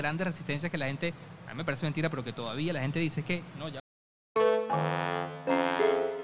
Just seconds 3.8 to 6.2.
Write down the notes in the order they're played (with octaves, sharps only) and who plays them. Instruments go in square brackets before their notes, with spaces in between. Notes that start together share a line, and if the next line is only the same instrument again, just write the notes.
[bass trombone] A3 [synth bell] A4 [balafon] B4 C#6
[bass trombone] F2 [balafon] D#3 G#5
[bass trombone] F2 [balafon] C#4 [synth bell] C5 A#5 C7
[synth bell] G#4 A4 E5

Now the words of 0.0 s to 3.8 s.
grandes resistencias que la gente, a mí me parece mentira, pero que todavía la gente dice es que, no, ya